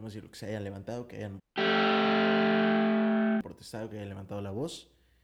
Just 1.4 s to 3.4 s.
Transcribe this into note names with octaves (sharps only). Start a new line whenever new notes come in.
A3 G4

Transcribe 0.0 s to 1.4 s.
a decirlo, que se hayan levantado, que hayan